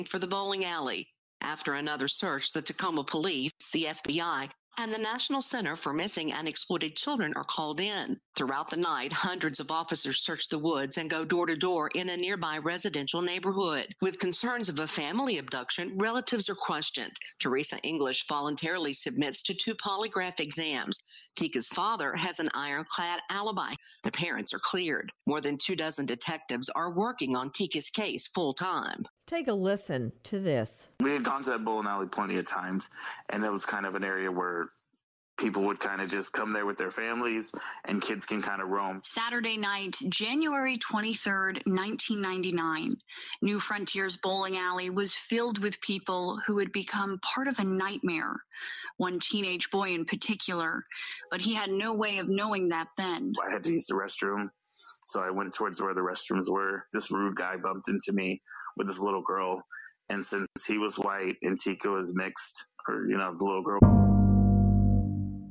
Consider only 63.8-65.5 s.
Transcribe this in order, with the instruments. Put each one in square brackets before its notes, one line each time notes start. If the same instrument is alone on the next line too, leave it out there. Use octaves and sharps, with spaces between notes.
[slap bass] G1 G2 A#3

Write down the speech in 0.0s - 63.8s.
for the bowling alley. After another search, the Tacoma police, the FBI, and the National Center for Missing and Exploited Children are called in. Throughout the night, hundreds of officers search the woods and go door to door in a nearby residential neighborhood. With concerns of a family abduction, relatives are questioned. Teresa English voluntarily submits to two polygraph exams. Tika's father has an ironclad alibi. The parents are cleared. More than two dozen detectives are working on Tika's case full time. Take a listen to this. We had gone to that bowling alley plenty of times, and it was kind of an area where people would kind of just come there with their families and kids can kind of roam. Saturday night, January 23rd, 1999, New Frontiers Bowling Alley was filled with people who had become part of a nightmare. One teenage boy in particular, but he had no way of knowing that then. I had to use the restroom. So I went towards where the restrooms were. This rude guy bumped into me with this little girl. And since he was white and Tika was mixed, or you know the little girl